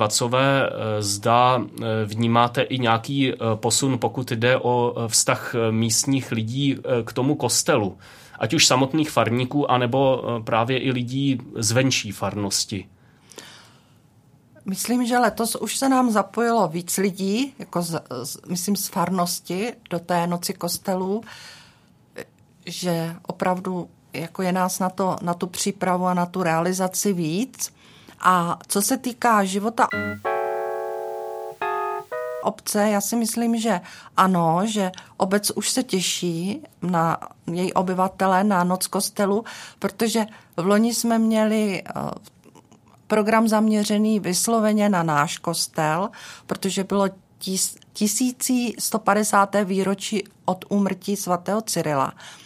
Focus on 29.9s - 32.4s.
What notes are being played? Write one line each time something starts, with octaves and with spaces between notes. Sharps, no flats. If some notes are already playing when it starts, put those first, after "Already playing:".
G2 G#3 F6 B6
F#4 A4 C#5 E5 G5 G#5
F#4 G#4 F5 G#5 A5 D#6
B4 D#5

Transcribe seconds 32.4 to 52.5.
obce, já si myslím, že ano, že obec už se těší na její obyvatele na noc kostelu, protože v loni jsme měli eh, program zaměřený vysloveně na náš kostel, protože bylo 1150. výročí od úmrtí svatého Cyrila.